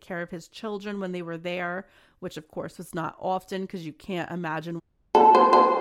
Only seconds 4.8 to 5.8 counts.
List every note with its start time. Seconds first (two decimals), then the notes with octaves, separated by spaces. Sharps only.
5.15 A4
5.35 C5
5.53 C5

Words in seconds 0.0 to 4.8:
care of his children when they were there, which of course was not often because you can't imagine